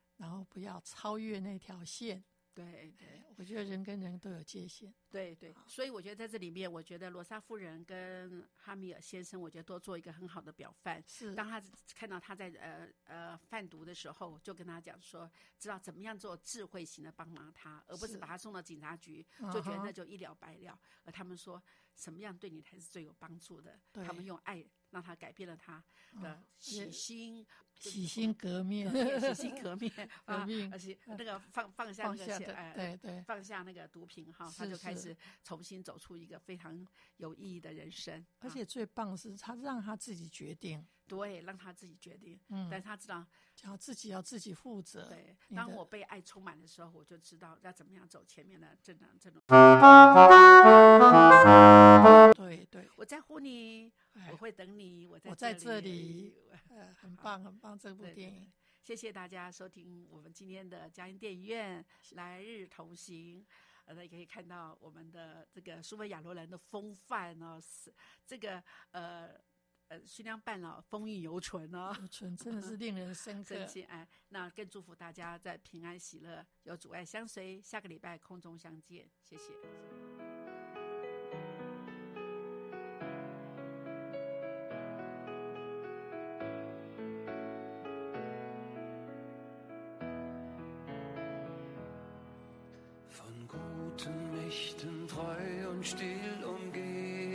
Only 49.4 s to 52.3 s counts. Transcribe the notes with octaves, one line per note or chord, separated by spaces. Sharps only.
C3
C#4
F#3
F#4
A3
B3
E3
C5
G#2
A3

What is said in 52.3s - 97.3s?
对对，我在乎你，我会等你，我在我在这里。呃，很棒很棒，这部电影。谢谢大家收听我们今天的嘉音电影院《来日同行》。呃，大家可以看到我们的这个苏菲亚罗兰的风范哦，是这个呃。呃，徐娘伴老，风韵犹存哦，犹存真的是令人深刻。哎，那更祝福大家在平安喜乐，有阻碍相随。下个礼拜空中相见，谢谢。